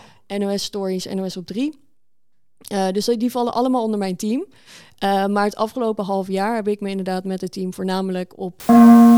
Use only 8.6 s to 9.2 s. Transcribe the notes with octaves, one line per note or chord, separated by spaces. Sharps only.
A#3